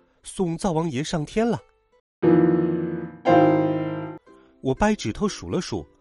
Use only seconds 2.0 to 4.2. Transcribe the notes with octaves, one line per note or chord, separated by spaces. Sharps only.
F2 A#2 D#3 E3
G#1 D#3 E4 C5 F5 G5